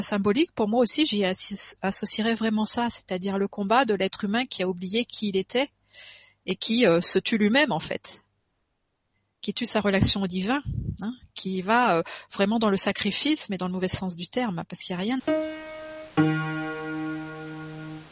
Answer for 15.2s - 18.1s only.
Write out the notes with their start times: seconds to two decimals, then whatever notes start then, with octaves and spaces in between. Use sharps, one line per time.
15.28 D#4
16.17 D#3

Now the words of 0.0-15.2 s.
symbolique. Pour moi aussi, j'y associerais vraiment ça, c'est-à-dire le combat de l'être humain qui a oublié qui il était et qui euh, se tue lui-même en fait, qui tue sa relation au divin, hein, qui va euh, vraiment dans le sacrifice, mais dans le mauvais sens du terme, parce qu'il n'y a rien